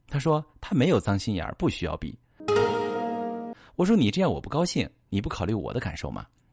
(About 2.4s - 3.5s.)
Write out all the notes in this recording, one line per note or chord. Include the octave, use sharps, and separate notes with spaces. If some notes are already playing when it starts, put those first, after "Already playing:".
Already playing: D#4
G#4
A#3 A#4
A#3